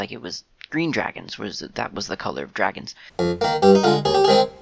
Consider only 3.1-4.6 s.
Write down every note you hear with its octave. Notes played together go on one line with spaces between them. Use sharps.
F2
D#3 A#3
G2 G4
D#4
D3 G#3 F4
D#2 G#4
G4
G#4
D#3 G#3 C4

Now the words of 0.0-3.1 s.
like it was green dragons was that was the color of dragons.